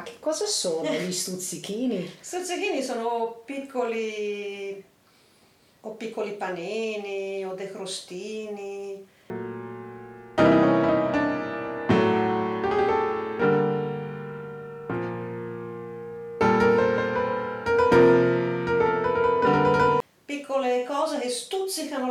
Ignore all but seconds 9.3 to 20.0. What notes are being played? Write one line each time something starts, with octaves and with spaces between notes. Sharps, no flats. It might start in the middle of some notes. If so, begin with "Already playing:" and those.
Already playing: A#2 F#3 A3
C3 E3 G3 A#3 D#4
E4
D#4
C#4
E4
D#4
D4
A2 F#3 A3
G4
G#4
G4
A4
D3 G3 A#3 A#4
A#2 F3 A#3
A#2 G3 A#3 A4
A#4
C5
C5
B4
A#4
B4
C3 F3 A#3 A#4
A#4
A4
A#4
B4
A#4
B4
D3 G3 A#3 B4
A#4
B4
A#4
B4